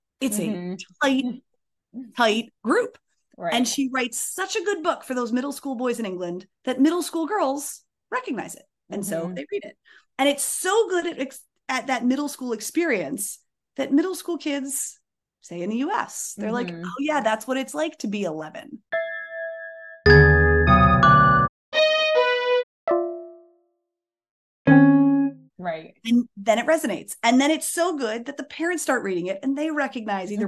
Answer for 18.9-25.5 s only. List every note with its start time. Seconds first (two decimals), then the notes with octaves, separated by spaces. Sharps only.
18.92 E5 G#6 A6 C7
20.06 D#2 D3 B3 G#4 G#6 A6
20.67 B1 C3 D#6 C#7
21.03 D2 D6 F#6
21.75 D#5
22.16 B4
22.88 F4 D5 E5
24.67 D#3 C4 C#4